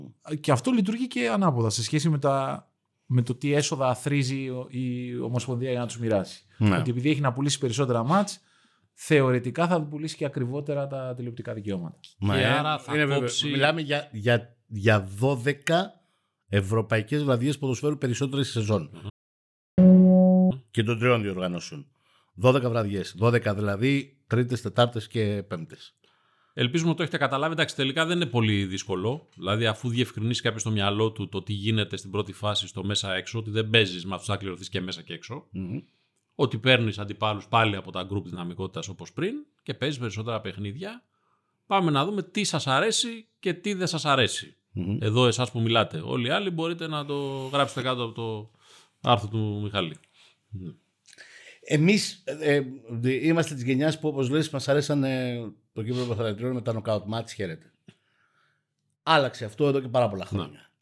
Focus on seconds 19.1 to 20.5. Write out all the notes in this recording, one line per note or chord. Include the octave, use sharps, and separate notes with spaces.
F#3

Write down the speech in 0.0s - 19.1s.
Και αυτό λειτουργεί και ανάποδα σε σχέση με, τα, με το τι έσοδα αθρίζει ο- η Ομοσπονδία για να τους μοιράσει. Ναι. Ότι επειδή έχει να πουλήσει περισσότερα μάτς, θεωρητικά θα πουλήσει και ακριβότερα τα τηλεοπτικά δικαιώματα. Ναι, άρα θα είναι βέβαιο. κόψει- Μιλάμε για, για, για 12 ευρωπαϊκές βραδιές ποδοσφαίρου περισσότερες στη σεζόν